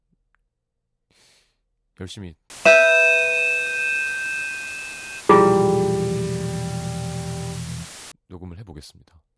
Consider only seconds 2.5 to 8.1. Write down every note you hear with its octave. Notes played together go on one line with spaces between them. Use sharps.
B4 E5 G6 D#7 E7
E1 A#2 F3 G3 E4 F4 G#4